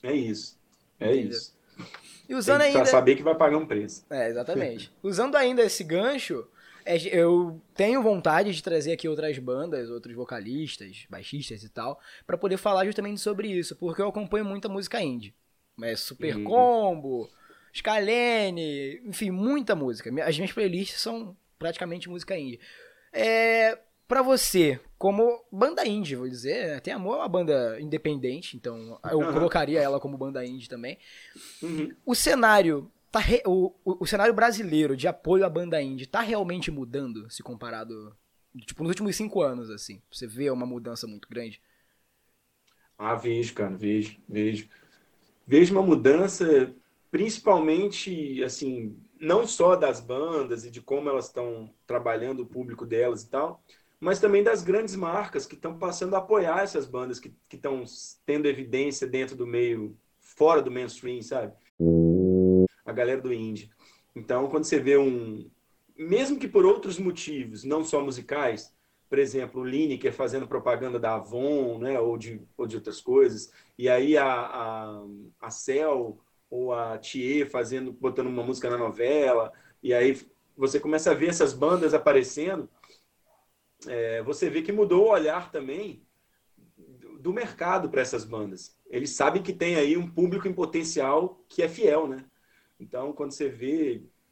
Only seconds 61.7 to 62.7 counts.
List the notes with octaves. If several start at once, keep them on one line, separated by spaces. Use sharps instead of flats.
E2
F#2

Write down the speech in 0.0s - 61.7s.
É isso. É entendeu? isso. E usando Tem que ainda. saber que vai pagar um preço. É, exatamente. usando ainda esse gancho, é, eu tenho vontade de trazer aqui outras bandas, outros vocalistas, baixistas e tal, para poder falar justamente sobre isso, porque eu acompanho muita música indie. É Super uhum. Combo, Scalene, enfim, muita música. As minhas playlists são praticamente música indie. É, para você, como banda indie, vou dizer, tem Amor é uma banda independente, então eu uhum. colocaria ela como banda indie também. Uhum. O cenário tá re... o, o, o, cenário brasileiro de apoio à banda indie tá realmente mudando se comparado tipo nos últimos cinco anos assim. Você vê uma mudança muito grande? Ah, vejo, cara, vejo, vejo. Vejo uma mudança, principalmente assim, não só das bandas e de como elas estão trabalhando o público delas e tal, mas também das grandes marcas que estão passando a apoiar essas bandas que estão tendo evidência dentro do meio, fora do mainstream, sabe?